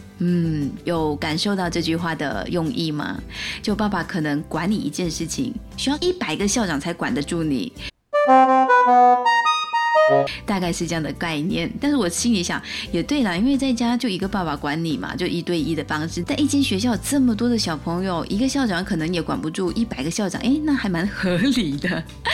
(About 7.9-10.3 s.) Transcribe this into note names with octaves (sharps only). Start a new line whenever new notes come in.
D5
C4
C4
B4
B3
A#5
D#6
A#5
D#5
C#3